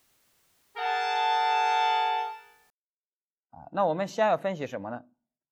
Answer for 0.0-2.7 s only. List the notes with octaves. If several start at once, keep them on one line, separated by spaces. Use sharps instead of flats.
G#4 A#4 F#5 A5